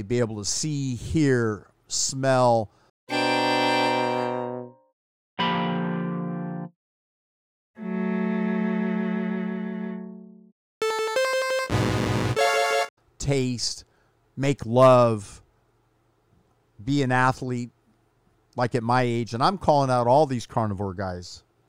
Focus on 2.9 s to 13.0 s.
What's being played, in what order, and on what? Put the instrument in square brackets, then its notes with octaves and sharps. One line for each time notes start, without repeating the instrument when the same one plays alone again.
[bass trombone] B2 [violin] D4 G5 [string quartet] C5 A#5
[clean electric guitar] D3 F3 A#3 G4 B5
[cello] F#3 A3
[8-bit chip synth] A4
C5
A#1 G#2 B2
A4 C#5 F5